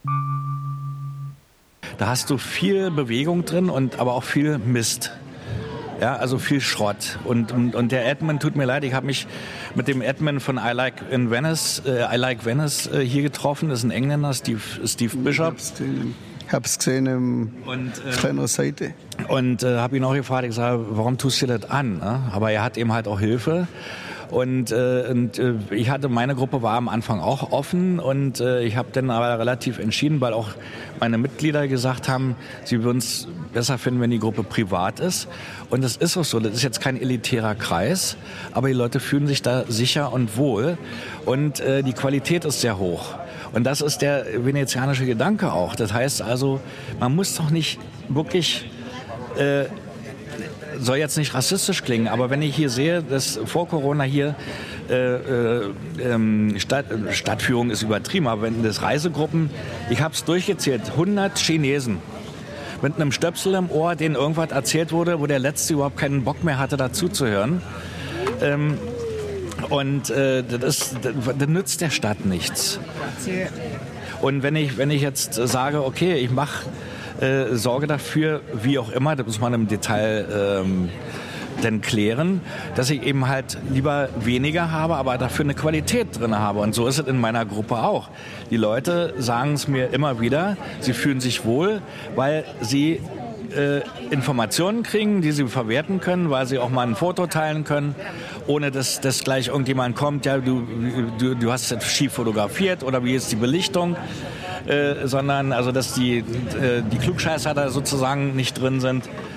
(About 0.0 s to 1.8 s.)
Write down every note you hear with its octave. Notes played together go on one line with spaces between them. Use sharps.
C#3 D6